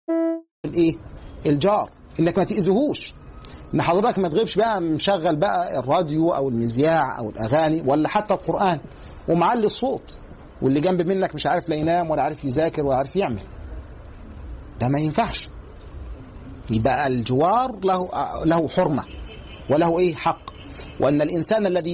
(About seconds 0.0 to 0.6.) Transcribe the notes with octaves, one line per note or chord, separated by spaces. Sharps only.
E4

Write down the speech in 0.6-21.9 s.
الإيه؟ الجار إنك ما تأذيهوش. إن حضرتك ما تغيبش بقى مشغل بقى الراديو أو المذياع أو الأغاني ولا حتى القرآن ومعلي الصوت. واللي جنب منك مش عارف لا ينام ولا عارف يذاكر ولا عارف يعمل. ده ما ينفعش. يبقى الجوار له له حرمة وله إيه؟ حق. وأن الإنسان الذي